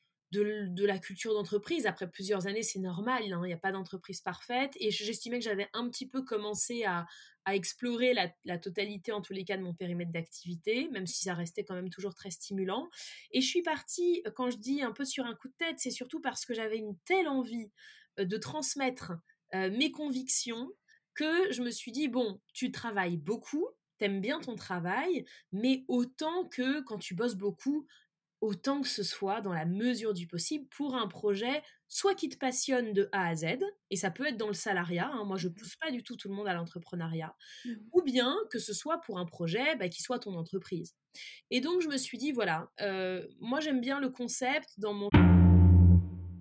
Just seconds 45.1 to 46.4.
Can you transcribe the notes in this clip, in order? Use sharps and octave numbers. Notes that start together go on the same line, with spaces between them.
F2 F3 F#3 D4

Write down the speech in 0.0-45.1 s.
de, la culture d'entreprise. Après plusieurs années, c'est normal, hein, il n'y a pas d'entreprise parfaite. Et j'estimais que j'avais un petit peu commencé à, explorer la, totalité, en tous les cas, de mon périmètre d'activité, même si ça restait quand même toujours très stimulant. Et je suis partie, quand je dis un peu sur un coup de tête, c'est surtout parce que j'avais une telle envie euh, de transmettre euh, mes convictions que je me suis dit, bon, tu travailles beaucoup, t'aimes bien ton travail, mais autant que quand tu bosses beaucoup, autant que ce soit dans la mesure du possible pour un projet soit qui te passionne de A à Z, et ça peut être dans le salariat, hein, moi je mmh pousse pas du tout tout le monde à l'entrepreneuriat, mmh. ou bien que ce soit pour un projet bah, qui soit ton entreprise. Et donc je me suis dit, voilà, euh, moi j'aime bien le concept dans mon